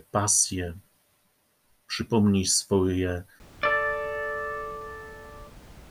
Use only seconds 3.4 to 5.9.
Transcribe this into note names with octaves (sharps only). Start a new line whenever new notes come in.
A4 D5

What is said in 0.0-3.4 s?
pasje, przypomnij swoje